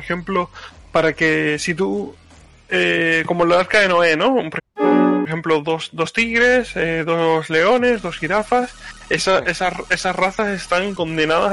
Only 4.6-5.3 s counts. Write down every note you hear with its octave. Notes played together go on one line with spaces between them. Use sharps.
F#3 B3 D4 G#4